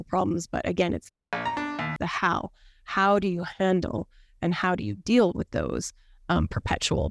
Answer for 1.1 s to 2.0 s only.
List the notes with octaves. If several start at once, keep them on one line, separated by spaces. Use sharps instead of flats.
A#1
A#5
D4
D#2